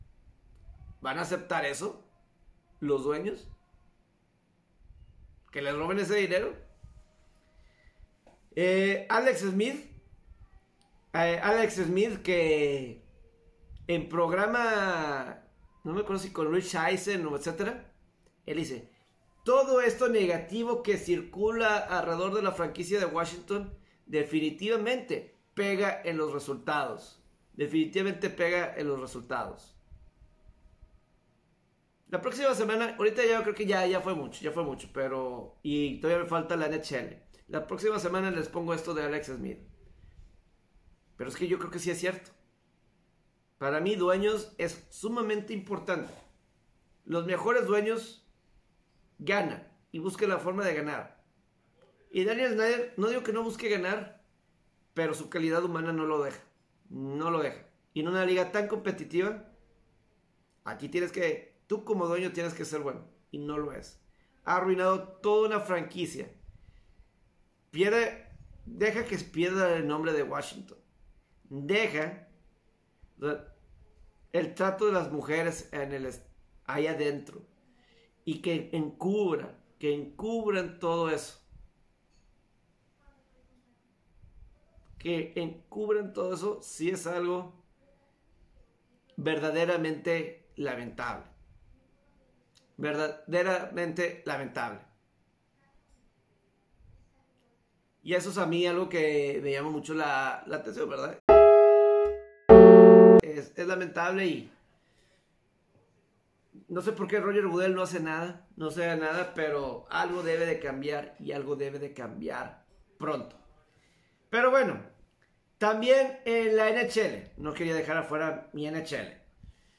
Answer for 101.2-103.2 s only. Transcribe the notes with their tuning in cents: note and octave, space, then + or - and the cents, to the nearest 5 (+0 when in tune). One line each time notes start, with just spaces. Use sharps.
G#4 -10 E5 +0
F#3 +0 A3 +30 G4 +0